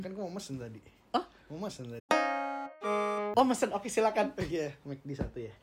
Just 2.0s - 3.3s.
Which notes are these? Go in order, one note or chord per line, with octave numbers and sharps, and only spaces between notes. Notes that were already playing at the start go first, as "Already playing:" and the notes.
C#4 D#4 C5 C#5 F5
G#3 A#4 D6